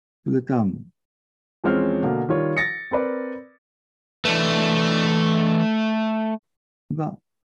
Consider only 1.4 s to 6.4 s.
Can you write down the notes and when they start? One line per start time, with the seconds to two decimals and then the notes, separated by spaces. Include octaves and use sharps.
1.64 E2 F3 G#3 C4 C#4 F6
2.03 B2 D3 A#3
2.29 D#3 G3 F4 C#5
2.57 A6 A#6 C#7
2.91 C4 A#4 B4 D5
4.25 E3 A3 D4 B4